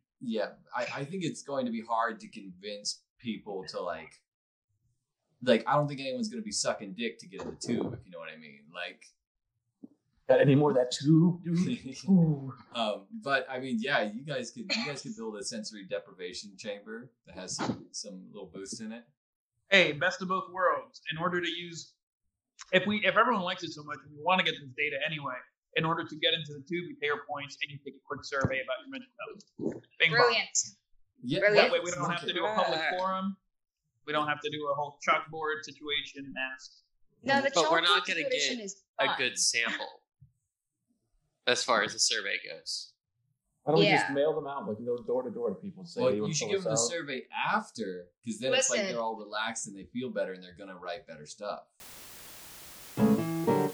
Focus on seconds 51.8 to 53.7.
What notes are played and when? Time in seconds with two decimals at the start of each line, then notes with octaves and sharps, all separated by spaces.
52.97 E2 C#3 G#3 A3
53.18 E3
53.47 D3 F#3 G3 G4 A#4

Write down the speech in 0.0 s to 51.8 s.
yeah I, I think it's going to be hard to convince people to like like i don't think anyone's going to be sucking dick to get in the tube if you know what i mean like Got any more of that tube, um but i mean yeah you guys could you guys could build a sensory deprivation chamber that has some some little boost in it Hey, best of both worlds. In order to use, if we if everyone likes it so much, and we want to get this data anyway. In order to get into the tube, you pay your points and you take a quick survey about your mental health. Bing bong. Brilliant. yeah Brilliant. That way, we don't have to do a public forum. We don't have to do a whole chalkboard situation. And ask. No, the But we're not gonna get A good sample. As far as the survey goes. Why don't we just mail them out, like you go door to door to people? Say, well hey, you should fill give them the survey after because then it's like they're all relaxed and they feel better and they're going to write better stuff